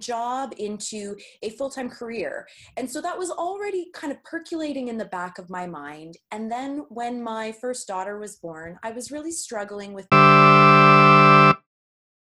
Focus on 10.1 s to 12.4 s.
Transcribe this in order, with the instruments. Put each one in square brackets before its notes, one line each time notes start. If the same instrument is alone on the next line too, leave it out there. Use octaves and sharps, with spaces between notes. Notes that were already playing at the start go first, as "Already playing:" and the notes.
[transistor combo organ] D3 G3 C5 E5 D6 E6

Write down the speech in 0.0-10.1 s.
job into a full time career. And so that was already kind of percolating in the back of my mind. And then when my first daughter was born, I was really struggling with